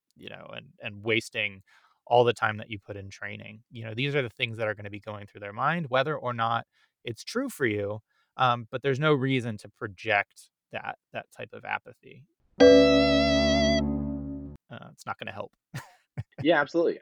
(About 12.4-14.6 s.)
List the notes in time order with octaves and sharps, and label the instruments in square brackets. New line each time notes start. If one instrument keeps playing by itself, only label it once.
[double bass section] D2 [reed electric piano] C#4 D5 [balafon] B4 [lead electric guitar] E5